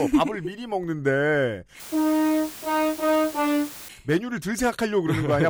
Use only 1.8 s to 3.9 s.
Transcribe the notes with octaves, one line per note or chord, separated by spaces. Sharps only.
D#4
D#4
D#4
D4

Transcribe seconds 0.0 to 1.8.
밥을 미리 먹는데